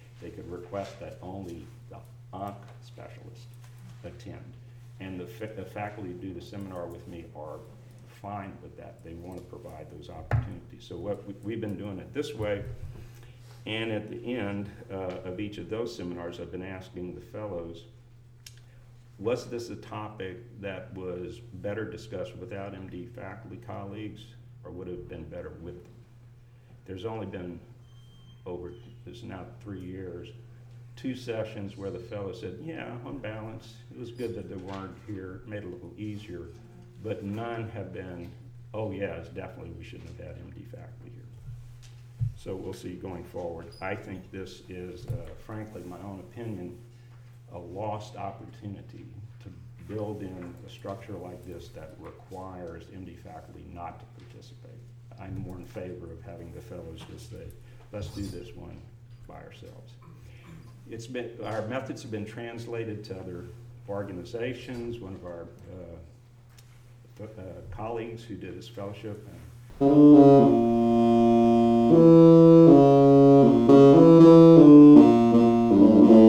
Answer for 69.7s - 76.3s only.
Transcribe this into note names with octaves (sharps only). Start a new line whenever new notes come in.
C#3
D3
C#3
A#2
E3
C#3
A#2
C#3
E3
E3
D3
A#2
A#2
G2
A2
G2
A#2
A2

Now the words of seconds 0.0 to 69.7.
they could request that only the onc specialist attend and the, fa- the faculty who do the seminar with me are fine with that. They want to provide those opportunities. So what we, we've been doing it this way, and at the end uh, of each of those seminars, I've been asking the fellows, was this a topic that was better discussed without MD faculty colleagues, or would have been better with them? There's only been over, this now three years, two sessions where the fellow said, yeah, on balance, it was good that they weren't here, made it a little easier, but none have been, oh yes, definitely we shouldn't have had MD faculty here. So we'll see going forward. I think this is, uh, frankly, my own opinion, a lost opportunity to build in a structure like this that requires MD faculty not to participate. I'm more in favor of having the fellows just say, let's do this one by ourselves it's been, our methods have been translated to other organizations. One of our uh, uh, colleagues who did his fellowship and